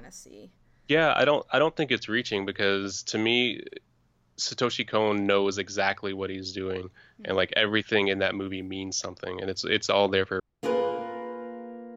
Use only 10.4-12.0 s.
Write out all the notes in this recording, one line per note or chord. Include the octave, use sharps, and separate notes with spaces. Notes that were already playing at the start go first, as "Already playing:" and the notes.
A#3 F4 G#4 A#4 B4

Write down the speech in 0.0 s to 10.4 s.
of see. Yeah, I don't I don't think it's reaching because to me Satoshi Kon knows exactly what he's doing and like everything in that movie means something and it's it's all there for a